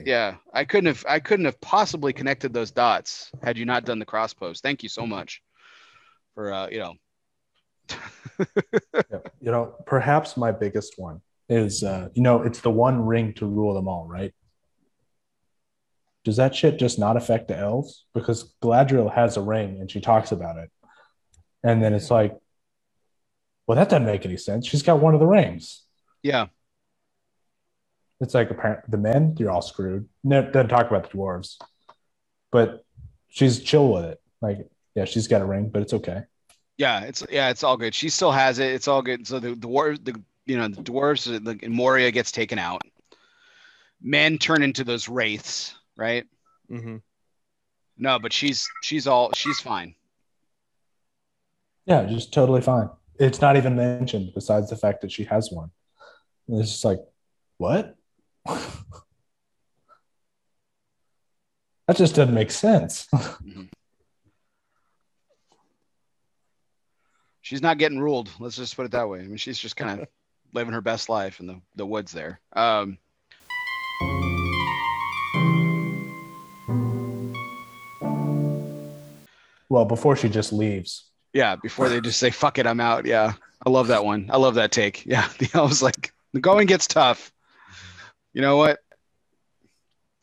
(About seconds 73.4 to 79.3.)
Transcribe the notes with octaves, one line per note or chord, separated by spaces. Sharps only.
B5
C6
C6
F2 C#3 F3 C#6
D6
D6
C#6
C6
B5
A#5
C6
C#6
D6
C#6
C#6
C#3 E3 G3 C6
A#2 G3 B3
C#6
D3 F3 A3 D4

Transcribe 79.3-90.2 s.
well, before she just leaves. yeah, before they just say "fuck it, I'm out." Yeah, I love that one. I love that take. Yeah, I was like, the going gets tough. You know what?